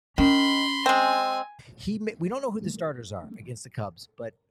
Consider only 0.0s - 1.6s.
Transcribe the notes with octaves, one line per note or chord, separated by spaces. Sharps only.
D#3 C#4 B5 C6
G#3 C4 G#5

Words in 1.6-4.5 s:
he. We don't know who the starters are against the Cubs, but